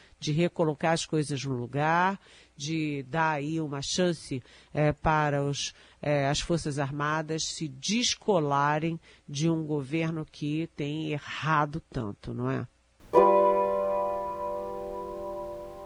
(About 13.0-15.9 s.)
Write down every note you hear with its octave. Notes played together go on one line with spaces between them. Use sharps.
G3 F4 B4 D5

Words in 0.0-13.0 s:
de recolocar as coisas no lugar, de dar aí uma chance é, para os, é, as Forças Armadas se descolarem de um governo que tem errado tanto, não é?